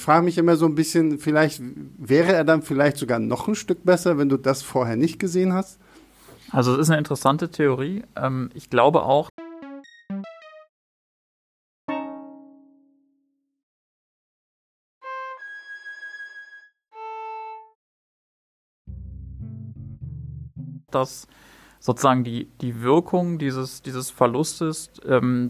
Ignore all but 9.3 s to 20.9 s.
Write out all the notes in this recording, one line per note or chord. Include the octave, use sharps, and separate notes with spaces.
E4
C#4
A#6
G3
E5
D#5
C#4 D#4 A5 A#5 C#6
C5
G#6
A4
C2 F#2 C3
G#2 C3 A3
F#1 A2 C#3
D#2 B2 D3 E3
C3 D#3 B3 C4